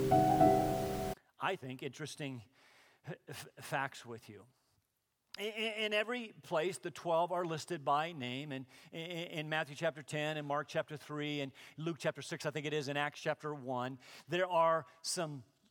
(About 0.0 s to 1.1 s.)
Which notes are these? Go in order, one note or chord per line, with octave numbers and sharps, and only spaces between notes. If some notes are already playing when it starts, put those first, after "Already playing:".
Already playing: C3 D#3 G3
C3 D#3 G3 E5 F#5
G5
C3 D#3 G3 E5 F#5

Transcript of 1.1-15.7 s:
I think, interesting f- facts with you. In every place, the 12 are listed by name. And in Matthew chapter 10, and Mark chapter 3, and Luke chapter 6, I think it is, in Acts chapter 1, there are some